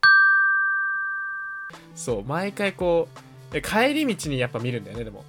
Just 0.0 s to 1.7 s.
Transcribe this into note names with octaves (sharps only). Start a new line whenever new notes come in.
D6 G6